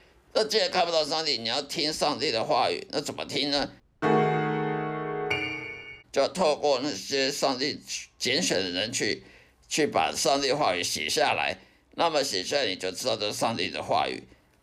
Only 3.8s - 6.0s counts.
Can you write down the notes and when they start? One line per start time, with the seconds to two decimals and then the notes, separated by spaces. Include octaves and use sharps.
4.02 D#3 A3 F#4 G#4
5.30 C#7 D7 F7